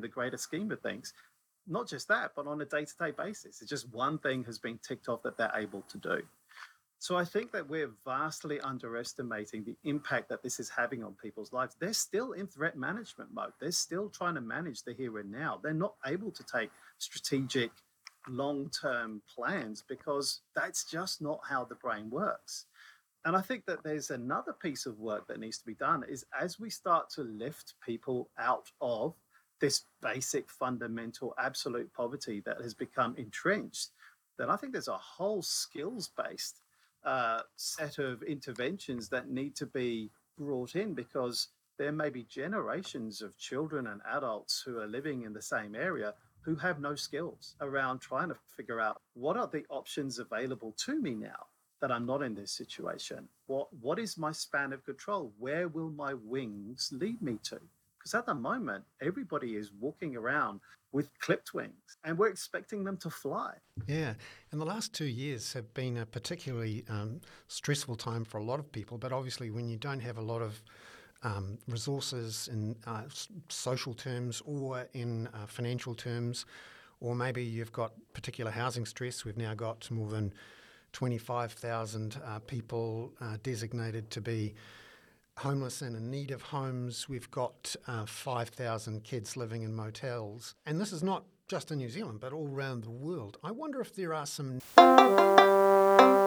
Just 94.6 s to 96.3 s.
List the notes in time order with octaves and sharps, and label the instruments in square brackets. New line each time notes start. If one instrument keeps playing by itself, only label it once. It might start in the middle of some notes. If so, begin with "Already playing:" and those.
[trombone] C4 [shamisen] F4
[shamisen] G4
[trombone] G3
[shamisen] F4
G4
C4